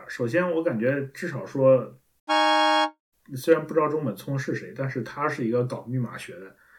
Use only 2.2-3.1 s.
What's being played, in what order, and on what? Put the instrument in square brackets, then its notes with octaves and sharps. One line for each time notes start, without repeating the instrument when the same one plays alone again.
[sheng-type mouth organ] D#4 G#5 C#6 F6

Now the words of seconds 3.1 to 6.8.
虽然不知道中本聪是谁，但是他是一个搞密码学的。